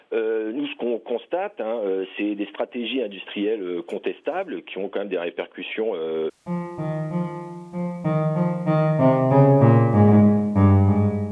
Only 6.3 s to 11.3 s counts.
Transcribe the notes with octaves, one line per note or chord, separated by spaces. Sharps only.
F3
D#3
F3
F3
D#3
F3
D#3
C3
C#3
A#2
G#2
G2
G#2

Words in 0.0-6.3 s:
Euh, nous, ce qu'on constate, hein, euh, c'est des stratégies industrielles contestables qui ont quand même des répercussions